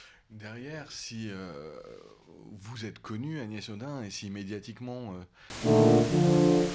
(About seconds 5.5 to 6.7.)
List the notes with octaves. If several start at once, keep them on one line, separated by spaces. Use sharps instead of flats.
A#2 D3 D#3 A3
D3 F3